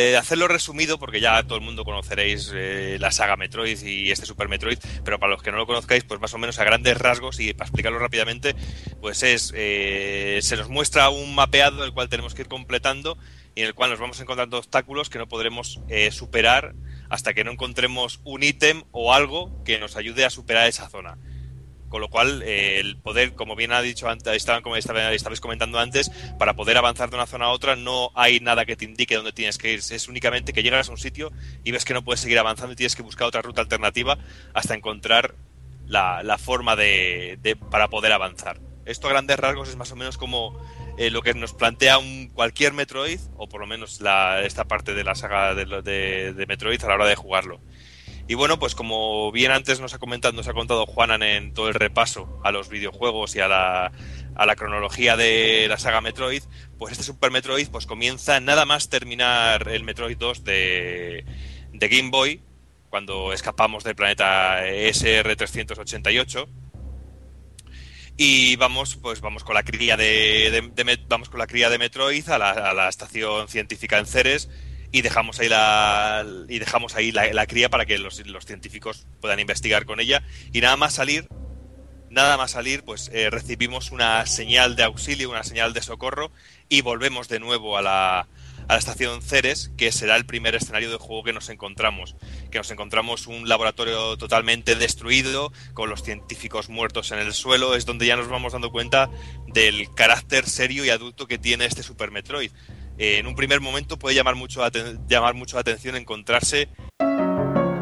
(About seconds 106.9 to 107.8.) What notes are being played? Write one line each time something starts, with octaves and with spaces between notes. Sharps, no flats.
C#4 E5
F#3 D#5
C#2 D5
F3 C#5